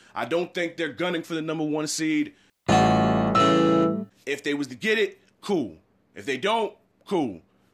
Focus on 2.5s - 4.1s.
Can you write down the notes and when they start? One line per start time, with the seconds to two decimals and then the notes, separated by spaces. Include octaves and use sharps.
2.69 A1 G3 A3 F4 F#4
3.35 A2 C#3 E3 E6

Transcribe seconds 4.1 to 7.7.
If they was to get it, cool. If they don't, cool.